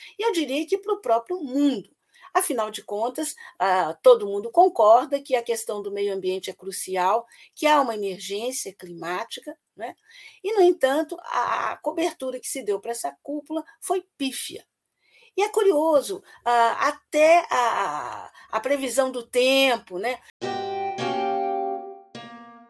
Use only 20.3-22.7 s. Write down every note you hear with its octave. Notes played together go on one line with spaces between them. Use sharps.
G#2 F#4 G4 B4 G5
A#3 C#4 F#4 G4 F5 G5
A#3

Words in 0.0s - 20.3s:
E eu diria que para o próprio mundo. Afinal de contas, ah, todo mundo concorda que a questão do meio ambiente é crucial, que há uma emergência climática, né? e, no entanto, a cobertura que se deu para essa cúpula foi pífia. E é curioso, ah, até a, a previsão do tempo, né?